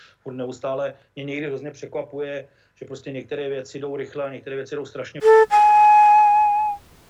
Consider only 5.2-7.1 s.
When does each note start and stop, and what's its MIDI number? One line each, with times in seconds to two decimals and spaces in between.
5.23 5.43 69
5.51 6.71 80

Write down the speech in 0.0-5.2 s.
furt neustále, mě někdy hrozně překvapuje, že prostě některé věci jdou rychle a některé věci jdou strašně